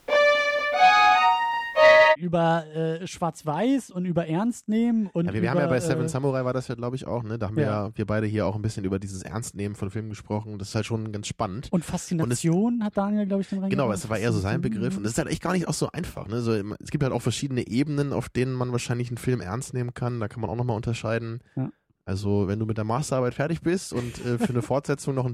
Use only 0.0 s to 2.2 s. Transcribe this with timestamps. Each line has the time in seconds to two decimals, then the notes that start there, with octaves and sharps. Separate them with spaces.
0.11 D5
0.76 F#5 G#5 D#6
1.18 A#5
1.76 C#5 D#5 A#5 B6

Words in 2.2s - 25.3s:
Über äh, Schwarz-Weiß und über Ernst nehmen und Ja, wir, über, haben ja bei Seven äh, Samurai war das ja, glaube ich, auch, ne? Da haben wir Ja. ja, wir beide hier auch ein bisschen über dieses Ernstnehmen von Filmen gesprochen. Das ist halt schon ganz spannend. und Faszination hat Daniel, glaube ich, den Genau, reingebracht. das war eher so sein Begriff. Und das ist halt echt gar nicht auch so einfach. Ne? So, es gibt halt auch verschiedene Ebenen, auf denen man wahrscheinlich einen Film ernst nehmen kann. Da kann man auch nochmal unterscheiden. Ja. Also, wenn du mit der Masterarbeit fertig bist und äh, für eine Fortsetzung noch ein